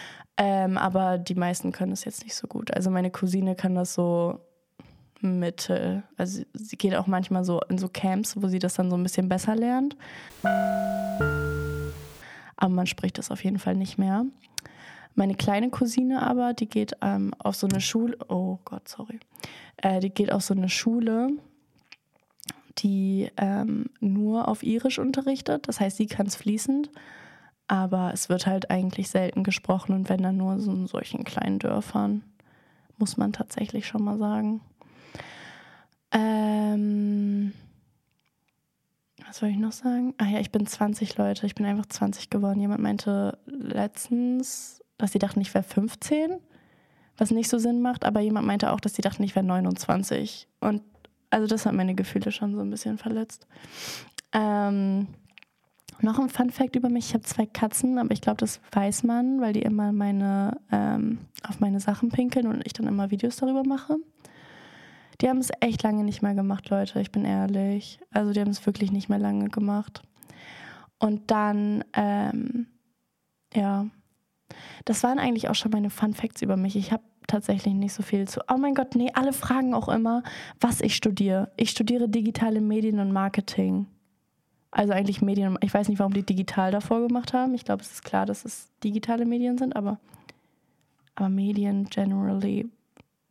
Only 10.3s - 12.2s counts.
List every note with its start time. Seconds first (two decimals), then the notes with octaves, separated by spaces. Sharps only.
10.44 G3 E5 F5 F#6
11.19 D#2 D3 A4 F6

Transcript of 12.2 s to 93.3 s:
Aber man spricht das auf jeden Fall nicht mehr. Meine kleine Cousine aber, die geht ähm, auf so eine Schule. Oh Gott, sorry. Äh, die geht auf so eine Schule, die ähm, nur auf Irisch unterrichtet. Das heißt, sie kann es fließend. Aber es wird halt eigentlich selten gesprochen und wenn dann nur so in solchen kleinen Dörfern, muss man tatsächlich schon mal sagen. Ähm, was soll ich noch sagen? Ah ja, ich bin 20 Leute. Ich bin einfach 20 geworden. Jemand meinte letztens, dass sie dachten, ich wäre 15, was nicht so Sinn macht. Aber jemand meinte auch, dass sie dachten, ich wäre 29. Und also das hat meine Gefühle schon so ein bisschen verletzt. Ähm, Noch ein Fun Fact über mich: Ich habe zwei Katzen, aber ich glaube, das weiß man, weil die immer meine, ähm, auf meine Sachen pinkeln und ich dann immer Videos darüber mache. Die haben es echt lange nicht mehr gemacht, Leute, ich bin ehrlich. Also, die haben es wirklich nicht mehr lange gemacht. Und dann, ähm, ja, das waren eigentlich auch schon meine Fun Facts über mich. Ich habe tatsächlich nicht so viel zu. Oh mein Gott, nee, alle fragen auch immer, was ich studiere. Ich studiere digitale Medien und Marketing. Also eigentlich Medien. Ich weiß nicht, warum die digital davor gemacht haben. Ich glaube, es ist klar, dass es digitale Medien sind, aber, aber Medien generally